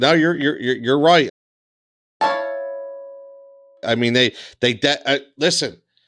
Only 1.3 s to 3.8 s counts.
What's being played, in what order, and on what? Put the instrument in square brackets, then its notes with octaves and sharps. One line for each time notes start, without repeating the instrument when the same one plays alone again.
[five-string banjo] E4 C#5 F5 A5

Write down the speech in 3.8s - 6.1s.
I mean, they they de- uh, listen,